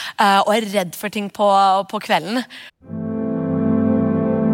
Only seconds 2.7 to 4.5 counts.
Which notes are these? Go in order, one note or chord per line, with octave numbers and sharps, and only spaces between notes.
G2 E3 A3 C4